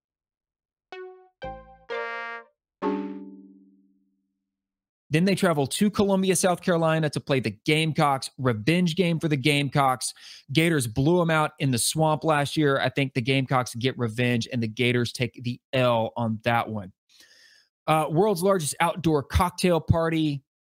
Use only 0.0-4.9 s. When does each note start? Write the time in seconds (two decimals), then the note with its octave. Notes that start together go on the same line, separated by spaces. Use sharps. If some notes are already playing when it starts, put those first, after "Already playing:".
0.92 F#4
1.42 A1 C5 G5
1.90 A#3 A#4 C5 D5
2.82 G3 C#4 D4 F#4 G#4 A5